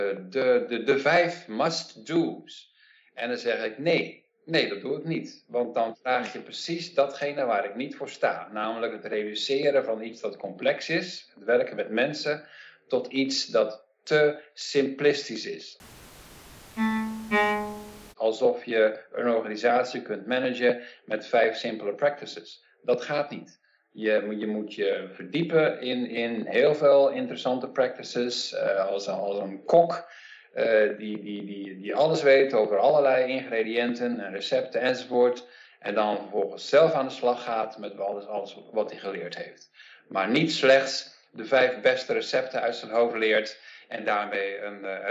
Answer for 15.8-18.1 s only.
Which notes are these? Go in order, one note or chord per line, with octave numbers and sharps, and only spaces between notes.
A3
G#3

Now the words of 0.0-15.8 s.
de, de, de vijf must-do's? En dan zeg ik nee. Nee, dat doe ik niet. Want dan vraag je precies datgene waar ik niet voor sta. Namelijk het reduceren van iets dat complex is, het werken met mensen, tot iets dat te simplistisch is.